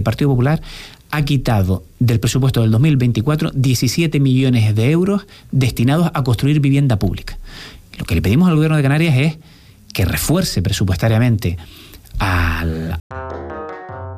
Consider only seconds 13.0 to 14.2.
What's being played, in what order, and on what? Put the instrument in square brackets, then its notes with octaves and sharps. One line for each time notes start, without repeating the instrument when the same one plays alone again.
[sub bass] E2 [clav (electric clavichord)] C3
[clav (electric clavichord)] C#2
D#3
F#3
[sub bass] F#2 [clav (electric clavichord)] C3